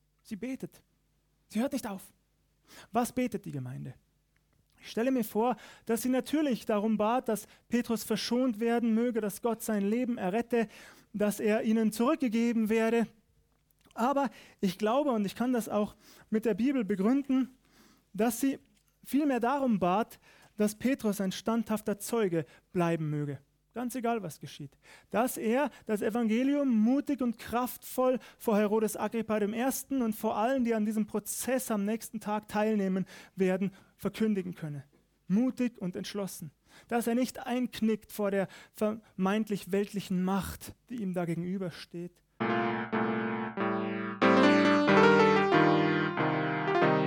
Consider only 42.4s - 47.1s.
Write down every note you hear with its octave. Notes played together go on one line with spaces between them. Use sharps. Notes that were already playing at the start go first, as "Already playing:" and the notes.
Already playing: C2 A#2 A3
F4
C2 A#2 A3
A2 G3
A2 G3 C4
C4
D4
D4
G2 D#3 G3
A4
A#4
A4
G4
G2 D#3 G3 F4
C2 C3 D#3 G3
G4
F4
C3 D#3 G3 D#4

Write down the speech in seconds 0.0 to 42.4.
Sie betet. Sie hört nicht auf. Was betet die Gemeinde? Ich stelle mir vor, dass sie natürlich darum bat, dass Petrus verschont werden möge, dass Gott sein Leben errette, dass er ihnen zurückgegeben werde. Aber ich glaube, und ich kann das auch mit der Bibel begründen, dass sie vielmehr darum bat, dass Petrus ein standhafter Zeuge bleiben möge. Ganz egal, was geschieht. Dass er das Evangelium mutig und kraftvoll vor Herodes Agrippa I. und vor allen, die an diesem Prozess am nächsten Tag teilnehmen werden, verkündigen könne. Mutig und entschlossen. Dass er nicht einknickt vor der vermeintlich weltlichen Macht, die ihm da gegenübersteht